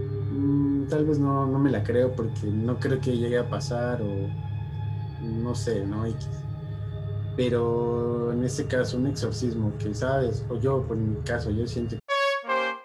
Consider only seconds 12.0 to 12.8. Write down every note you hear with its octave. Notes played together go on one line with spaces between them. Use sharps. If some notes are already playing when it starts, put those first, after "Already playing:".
C#5
A#3 C#4 G4 C5